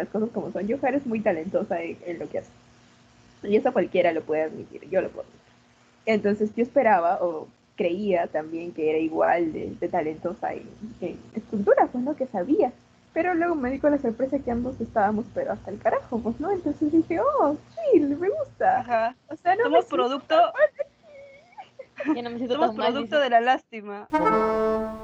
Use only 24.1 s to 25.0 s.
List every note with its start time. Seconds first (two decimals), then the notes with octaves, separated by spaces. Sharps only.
24.13 D#4
24.19 F3
24.25 A4
24.31 A3